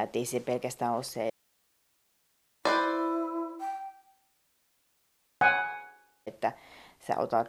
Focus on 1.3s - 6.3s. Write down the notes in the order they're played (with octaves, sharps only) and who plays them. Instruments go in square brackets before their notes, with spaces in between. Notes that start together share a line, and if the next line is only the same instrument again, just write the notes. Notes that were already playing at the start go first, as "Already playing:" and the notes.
[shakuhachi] E4 [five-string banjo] B4 C5 D5
[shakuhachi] G5
[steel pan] F#5 G#5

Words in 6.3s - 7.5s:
että sä otat